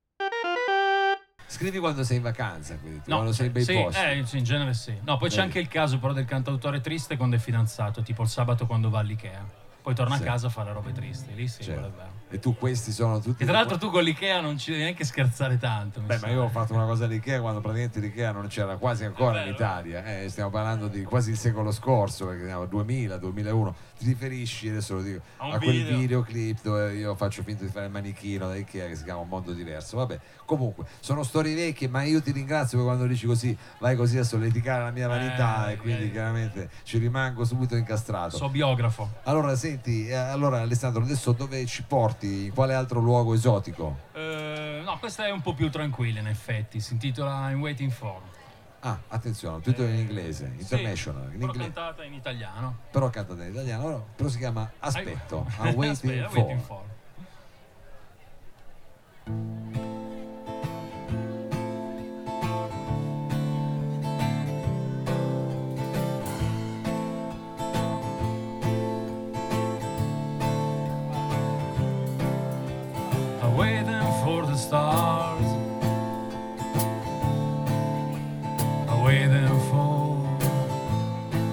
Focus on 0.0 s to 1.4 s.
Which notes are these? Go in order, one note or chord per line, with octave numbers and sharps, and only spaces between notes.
G4
A#4
F4
B4
G4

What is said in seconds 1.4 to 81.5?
Scrivi quando sei in vacanza, quindi, No, quando sei in bei sì, posti. eh, in genere sì. No, poi c'è Vedi. anche il caso però del cantautore triste quando è fidanzato, tipo il sabato quando va all'Ikea. Poi torna Sì. a casa a fare robe tristi, lì sì, Certo. E tu questi sono tutti... E tra l'altro tu con l'Ikea non ci devi neanche scherzare tanto. Beh, ma io ho fatto una cosa all'Ikea quando praticamente l'Ikea non c'era quasi ancora in. Italia. Eh, stiamo parlando di quasi il secolo scorso, perché siamo 2000, 2001. Ti riferisci, adesso lo dico, A a quel video. videoclip dove io faccio finta di fare il manichino da Ikea che si chiama Un mondo diverso. Vabbè, comunque, sono storie vecchie, ma io ti ringrazio quando dici così, vai così a solleticare la mia vanità Eh, e quindi eh. chiaramente ci rimango subito incastrato. So biografo. Allora, senti, eh, allora Alessandro, adesso dove ci porti? In quale altro luogo esotico? Eh, no, questa è un po' più tranquilla in effetti, si intitola I'm Waiting For. Ah, attenzione, tutto in inglese, international, Sì, in inglese. cantata in italiano. però cantata in italiano, però si chiama Aspetto, I- I'm waiting Aspetta, for. waiting for. I'm waiting for the stars.